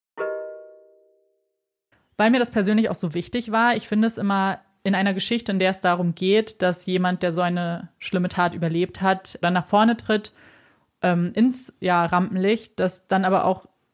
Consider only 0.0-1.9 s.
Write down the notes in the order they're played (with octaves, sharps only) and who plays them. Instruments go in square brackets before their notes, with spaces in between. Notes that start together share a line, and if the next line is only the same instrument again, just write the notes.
[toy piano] E4 F#4 G4 A#4 B4 D#5